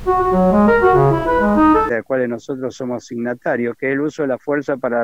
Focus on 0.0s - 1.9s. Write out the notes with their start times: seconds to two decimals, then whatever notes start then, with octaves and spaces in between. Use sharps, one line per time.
0.07 F#4
0.21 F#4
0.33 F#3
0.52 G#3
0.68 A#4
0.82 F#4
0.95 C#3
1.11 E4
1.27 B4
1.40 G#3
1.56 D#4
1.74 A4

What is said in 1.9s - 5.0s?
de la cual nosotros somos signatarios, que es el uso de la fuerza para la